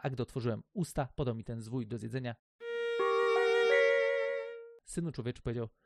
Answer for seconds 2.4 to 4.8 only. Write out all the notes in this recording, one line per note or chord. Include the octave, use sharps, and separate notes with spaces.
A#4
G4 C#6
G4 F#5
C#5 B6 C#7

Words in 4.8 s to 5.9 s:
Synu człowieczy powiedział